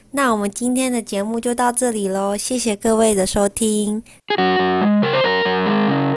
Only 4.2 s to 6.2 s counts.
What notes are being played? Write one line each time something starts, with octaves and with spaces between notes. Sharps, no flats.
G#4
F#2 F#4
F#2
G#3
C#3 A#4
C5
F#2 A#4
F#2
G#3
C#3